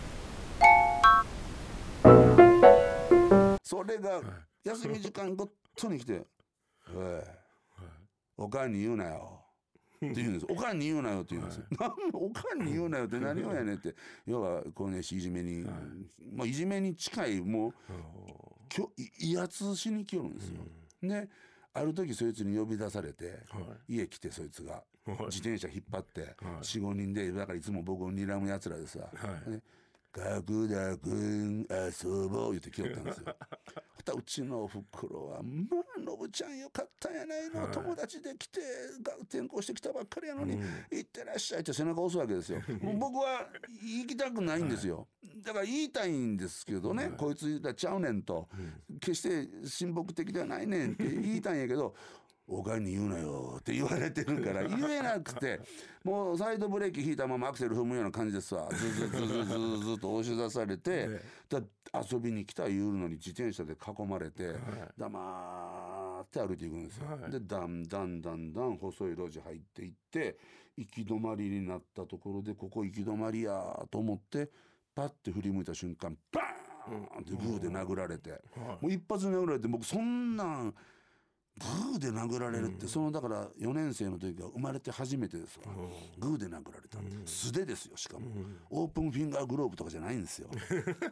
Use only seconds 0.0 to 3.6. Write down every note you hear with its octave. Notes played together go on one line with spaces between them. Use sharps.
F#4 F5 G#5 A5 C#7
C#6 E6 G6
B1 F2 A3 F#4 B4 E6
F4 F5
B4 C#5 E5 F#5 A5
F4
G3